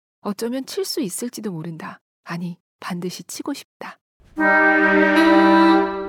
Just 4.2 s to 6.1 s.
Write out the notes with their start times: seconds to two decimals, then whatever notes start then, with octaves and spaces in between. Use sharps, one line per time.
4.37 G3 D#4
5.16 E4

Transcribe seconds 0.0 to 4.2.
어쩌면 칠 수 있을지도 모른다. 아니, 반드시 치고 싶다.